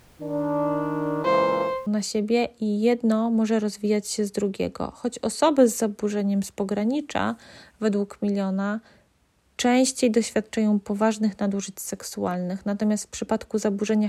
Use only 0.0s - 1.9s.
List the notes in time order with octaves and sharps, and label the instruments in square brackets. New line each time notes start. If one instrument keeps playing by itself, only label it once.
[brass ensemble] D#3 D4
[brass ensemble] C#2 A#2 E3 [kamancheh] C5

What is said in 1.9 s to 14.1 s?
na siebie i jedno może rozwijać się z drugiego, choć osoby z zaburzeniem z pogranicza, według miliona, częściej doświadczają poważnych nadużyć seksualnych, natomiast w przypadku zaburzenia